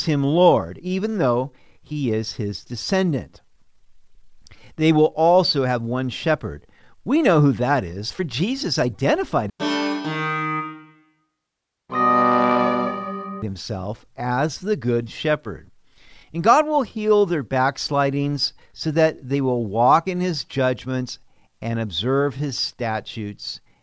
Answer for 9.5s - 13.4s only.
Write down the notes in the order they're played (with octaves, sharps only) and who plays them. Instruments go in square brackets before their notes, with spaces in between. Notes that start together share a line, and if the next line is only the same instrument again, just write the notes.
[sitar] G3 A3 D4
D#3
[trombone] B2 [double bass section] G3 [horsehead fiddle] D5 [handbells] C6 D#6 A#6